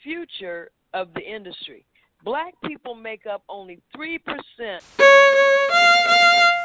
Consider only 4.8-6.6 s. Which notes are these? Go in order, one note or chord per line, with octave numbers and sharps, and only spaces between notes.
C#5
C#5
F5
F5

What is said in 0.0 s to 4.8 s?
future of the industry. Black people make up only 3%